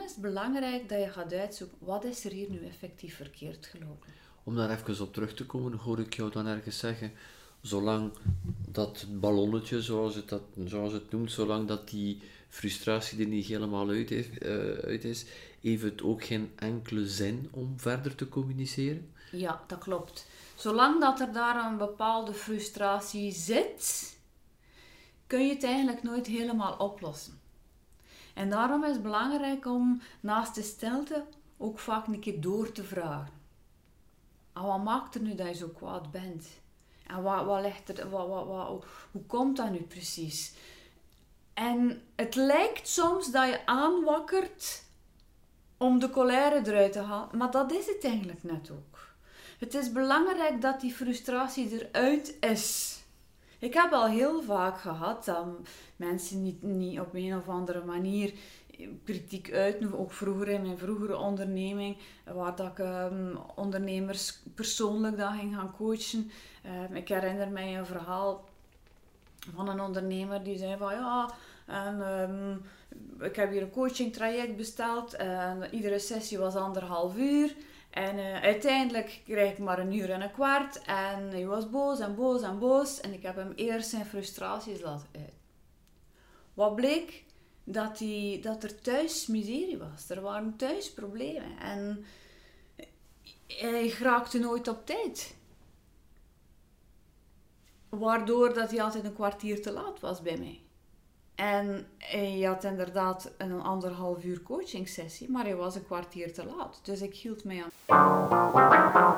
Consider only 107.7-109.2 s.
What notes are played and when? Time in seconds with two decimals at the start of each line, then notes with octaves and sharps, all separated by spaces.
107.89 F#2 D3 D#3 C5 D5
108.31 A#2 F3 F4
108.54 C#2 C#3 G3 C4 C5
108.70 F3 F#3 A#3 D#4 E4 A4
108.95 F3 F#3 G#3